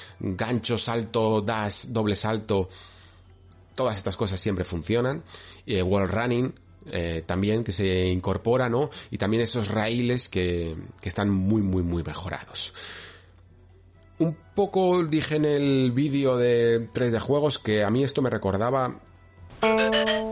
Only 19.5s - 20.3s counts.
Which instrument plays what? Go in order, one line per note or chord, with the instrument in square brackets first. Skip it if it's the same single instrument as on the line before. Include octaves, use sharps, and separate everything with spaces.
[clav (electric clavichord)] A3 [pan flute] A#4
[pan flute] C5
D5
D#5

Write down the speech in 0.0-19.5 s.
gancho, salto, dash, doble salto, todas estas cosas siempre funcionan. Eh, wall running, eh, también que se incorpora, ¿no? Y también esos raíles que, que están muy, muy, muy mejorados. Un poco dije en el vídeo de 3D juegos que a mí esto me recordaba